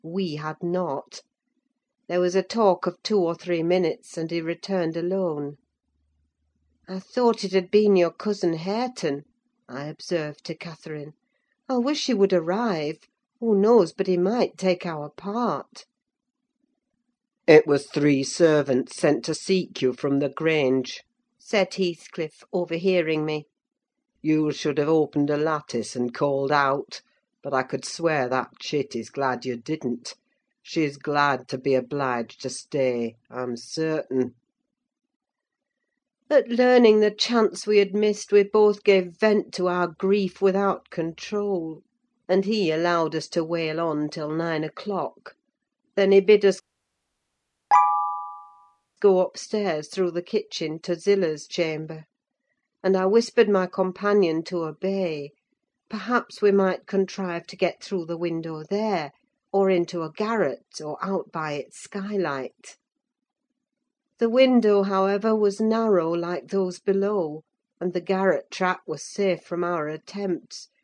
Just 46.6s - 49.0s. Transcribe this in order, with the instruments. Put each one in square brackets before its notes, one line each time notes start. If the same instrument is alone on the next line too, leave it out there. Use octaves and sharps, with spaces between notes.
[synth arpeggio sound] G#5 B5 D6